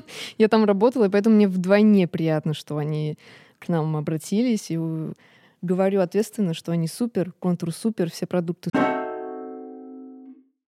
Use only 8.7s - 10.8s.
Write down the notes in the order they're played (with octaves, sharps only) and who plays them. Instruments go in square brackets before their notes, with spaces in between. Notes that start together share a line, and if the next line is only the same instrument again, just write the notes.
[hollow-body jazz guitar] C4 D#4 F#4 A4 C#5 E5